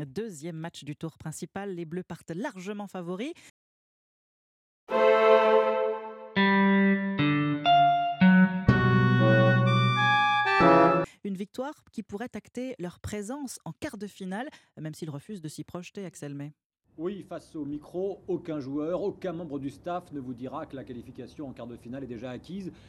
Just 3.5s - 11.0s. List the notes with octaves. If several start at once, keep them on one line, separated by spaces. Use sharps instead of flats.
A3 A4 C5
G3
D3
F5
F#3
B2 F#3 G3 F#4
A2
D6
G#5
G4 G5 A5
C#3 E3 F3 E6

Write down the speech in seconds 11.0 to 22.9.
Une victoire qui pourrait acter leur présence en quart de finale, même s'ils refusent de s'y projeter, Axel May. Oui, face au micro, aucun joueur, aucun membre du staff ne vous dira que la qualification en quart de finale est déjà acquise,